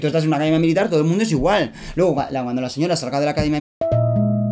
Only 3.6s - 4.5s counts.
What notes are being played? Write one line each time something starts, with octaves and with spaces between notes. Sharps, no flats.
E5
A#2 D#5
G#3